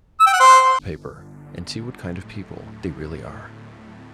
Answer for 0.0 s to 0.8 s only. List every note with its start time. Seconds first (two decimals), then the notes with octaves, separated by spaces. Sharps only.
0.20 E6
0.27 G5
0.33 F#5
0.40 C5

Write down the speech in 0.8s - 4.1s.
paper, and see what kind of people they really are.